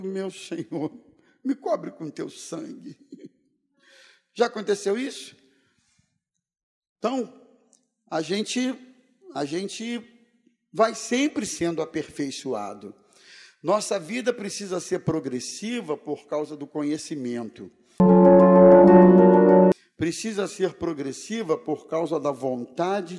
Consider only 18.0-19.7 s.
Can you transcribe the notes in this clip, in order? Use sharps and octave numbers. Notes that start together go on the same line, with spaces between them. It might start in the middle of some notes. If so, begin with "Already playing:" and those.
Already playing: F#3 F4 A4
C#4
C#4
F4
A4
F#3 D4
G3 F#4
F#3
B3
A#4
D4
F#4